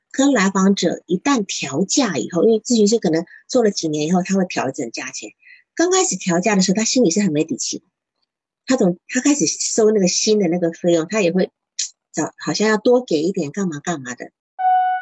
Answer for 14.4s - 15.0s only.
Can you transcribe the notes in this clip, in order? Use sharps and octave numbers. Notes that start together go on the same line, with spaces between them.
F#5